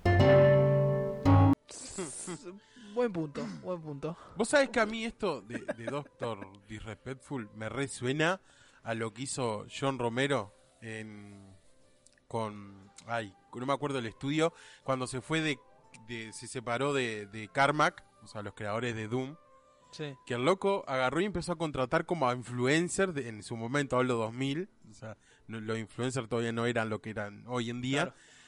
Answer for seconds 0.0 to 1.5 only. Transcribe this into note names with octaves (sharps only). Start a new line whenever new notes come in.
F#2 F4
C#3 G3 A3 C4
G2 D#3 C#4